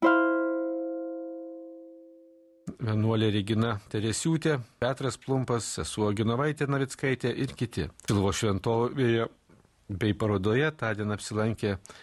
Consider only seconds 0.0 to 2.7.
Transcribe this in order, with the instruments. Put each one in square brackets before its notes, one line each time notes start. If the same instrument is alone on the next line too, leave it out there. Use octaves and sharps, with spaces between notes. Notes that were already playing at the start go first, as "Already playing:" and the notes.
[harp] E4 C5 F5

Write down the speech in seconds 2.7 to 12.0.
vienuolė Regina Teresiūtė, Petras Plumpas, sesuo Ginovaitė Navickaitė ir kiti. Pilvo šventovėje bei parodoje tą dieną apsilankė